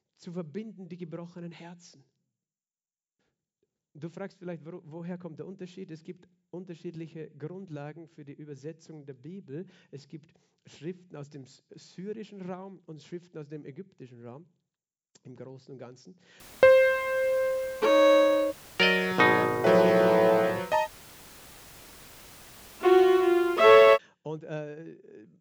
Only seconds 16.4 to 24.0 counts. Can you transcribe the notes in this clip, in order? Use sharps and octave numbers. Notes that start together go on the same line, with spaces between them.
C5
D#4 C#5
F#3 A#4 D5 D#5
G#1 B2 D#4
A2 F3 F#3 B4
D#5 A5 A#5
F4 F#4
F4
A4 C#5 E5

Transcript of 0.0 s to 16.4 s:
Zu verbinden die gebrochenen Herzen. Du fragst vielleicht, woher kommt der Unterschied? Es gibt unterschiedliche Grundlagen für die Übersetzung der Bibel. Es gibt Schriften aus dem syrischen Raum und Schriften aus dem ägyptischen Raum im Großen und Ganzen.